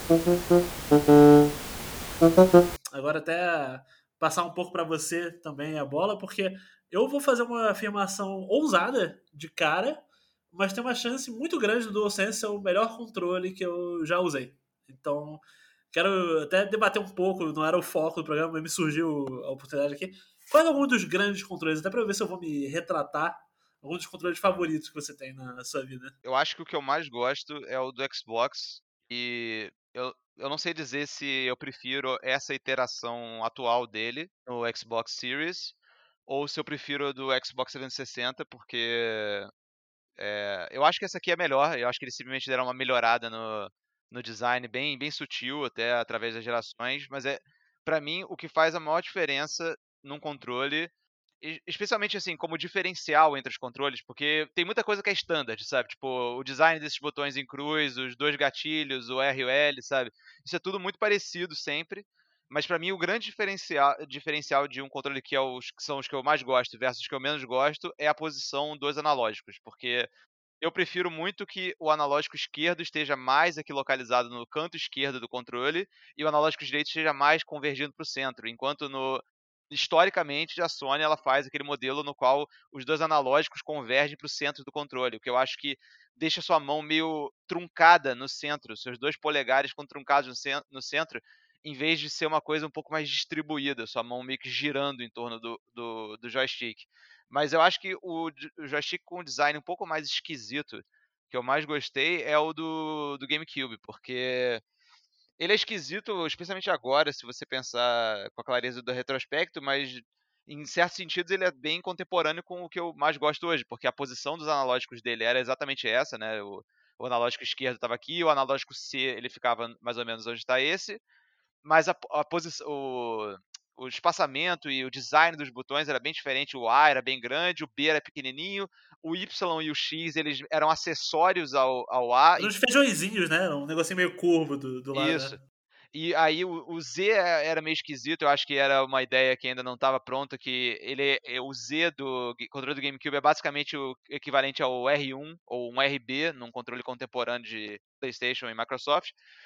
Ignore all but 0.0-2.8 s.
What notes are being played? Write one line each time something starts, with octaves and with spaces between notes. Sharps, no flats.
E3
F3
F3
D3
D3
E3
F#3
F3